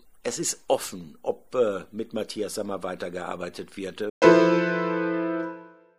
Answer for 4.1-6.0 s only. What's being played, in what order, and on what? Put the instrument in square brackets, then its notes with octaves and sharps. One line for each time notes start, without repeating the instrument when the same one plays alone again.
[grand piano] F3 E4 A4 B4 C5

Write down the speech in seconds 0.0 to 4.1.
es ist offen, ob äh, mit Matthias Sammer weitergearbeitet wird.